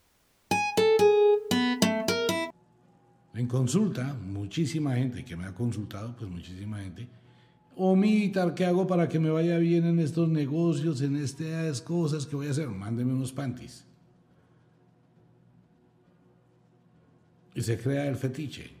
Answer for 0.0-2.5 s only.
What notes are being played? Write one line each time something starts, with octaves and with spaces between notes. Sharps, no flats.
G#5
A4
G#4
B3
A3
A#4
E4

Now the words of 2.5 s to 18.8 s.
En consulta, muchísima gente que me ha consultado, pues muchísima gente, omita, ¿qué hago para que me vaya bien en estos negocios, en estas cosas que voy a hacer? Mándeme unos panties. y se crea el fetiche.